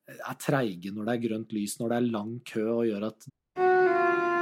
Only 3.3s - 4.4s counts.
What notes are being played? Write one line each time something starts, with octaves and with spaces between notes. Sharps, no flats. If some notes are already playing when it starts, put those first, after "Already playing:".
F#4
F4